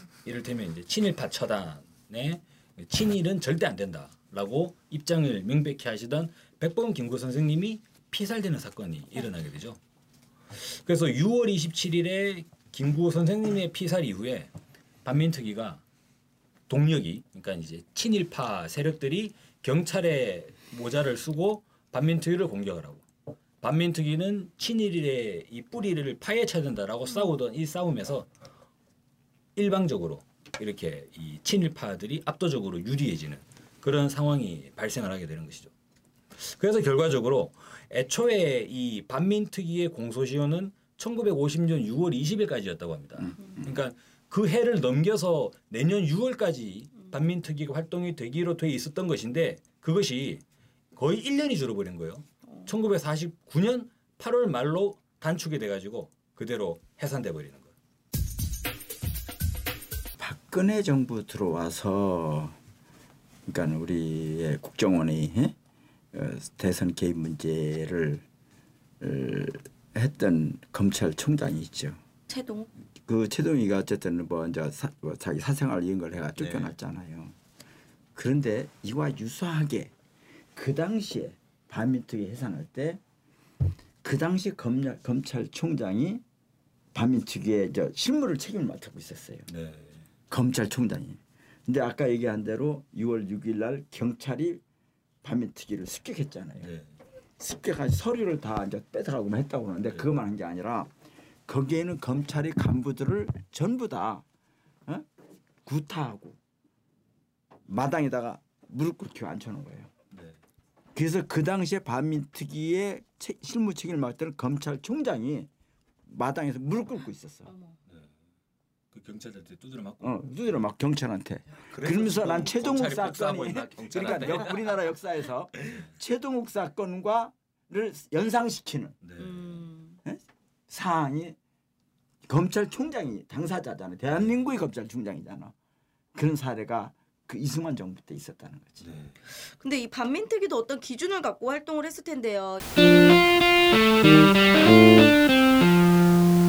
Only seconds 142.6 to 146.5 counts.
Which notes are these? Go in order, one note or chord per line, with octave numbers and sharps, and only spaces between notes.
F3 D4
F4
F4
A3
D#3 G3
G3
D#4
A2 F4
D4
C4
F3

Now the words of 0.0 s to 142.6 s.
이를테면 이제 친일파 처단에 친일은 절대 안 된다라고 입장을 명백히 하시던 백범 김구 선생님이 피살되는 사건이 일어나게 되죠. 그래서 6월 27일에 김구 선생님의 피살 이후에 반민특위가 동력이 그러니까 이제 친일파 세력들이 경찰의 모자를 쓰고 반민특위를 공격을 하고 반민특위는 친일의 이 뿌리를 파헤쳐야 된다라고 싸우던 이 싸움에서 일방적으로 이렇게 이 친일파들이 압도적으로 유리해지는 그런 상황이 발생을 하게 되는 것이죠. 그래서 결과적으로 애초에 이 반민특위의 공소시효는 1950년 6월 20일까지였다고 합니다. 그러니까 그 해를 넘겨서 내년 6월까지 반민특위가 활동이 되기로 돼 있었던 것인데 그것이 거의 1년이 줄어버린 거예요. 1949년 8월 말로 단축이 돼가지고 그대로 해산돼 버리는. 박근혜 정부 들어와서 그러니까 우리의 국정원이 어, 대선 개입 문제를 어, 했던 검찰총장이 있죠. 채동. 그 최동희가 어쨌든 뭐 이제 사, 뭐 자기 사생활 이런 걸 해가 쫓겨났잖아요. 그런데 이와 유사하게 그 당시에 반민특위 해산할 때 그 당시 검찰, 검찰총장이 반민특위의 저 실무를 책임을 맡고 있었어요. 네. 검찰총장이. 근데 아까 얘기한 대로 6월 6일 날 경찰이 반민특위를 습격했잖아요. 네. 습격한 서류를 다 이제 뺏어가고 했다고 하는데 그것만 한 게 아니라 거기에는 검찰의 간부들을 전부 다 어? 구타하고 마당에다가 무릎 꿇고 앉혀놓은 거예요. 네. 그래서 그 당시에 반민특위의 체- 실무 책임을 맡던 검찰총장이 마당에서 무릎 꿇고 있었어. 그 경찰들한테 두드려 맞고. 어, 두드려 막 경찰한테. 그러면서 난 최동욱 사건이 그러니까. 역- 우리나라 역사에서 최동욱 사건과를 연상시키는 네. 음. 사항이 검찰총장이 당사자잖아. 대한민국의 검찰총장이잖아. 그런 사례가 그 이승만 정부 때 있었다는 거지. 네. 근데 이 반민특위도 어떤 기준을 갖고 활동을 했을 텐데요.